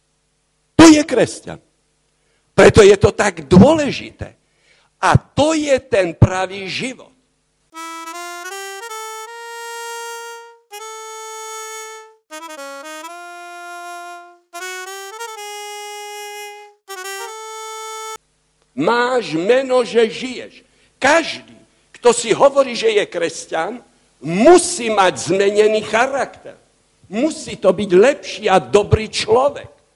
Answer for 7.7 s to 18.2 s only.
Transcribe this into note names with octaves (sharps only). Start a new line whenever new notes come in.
E4
E4
F4
F#4
G4
A#4
A4
A#4
G#4
A4
D#4
E4
D#4
C#4
D#4
E4
F4
F4
F#4
G4
A4
A#4
A4
G#4
G4
F#4
G4
A#4
A4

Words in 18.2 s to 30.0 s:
Máš meno, že žiješ. Každý, kto si hovorí, že je kresťan, musí mať zmenený charakter. Musí to byť lepší a dobrý človek.